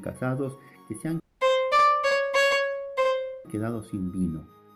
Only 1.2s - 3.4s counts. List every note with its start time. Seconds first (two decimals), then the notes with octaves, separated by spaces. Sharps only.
1.42 C5
1.72 D5
2.04 C#5
2.35 C#5
2.97 C5